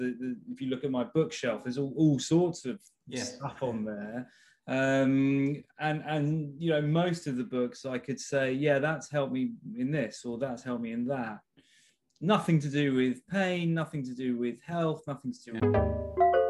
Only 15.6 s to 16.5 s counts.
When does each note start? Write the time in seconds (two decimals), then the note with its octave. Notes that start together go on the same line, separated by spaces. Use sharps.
15.61 G#2 B3 G#4
15.74 D#2 A3 G4 D5 D#5 B5
16.17 F#4 F5
16.33 A4 C5 C#6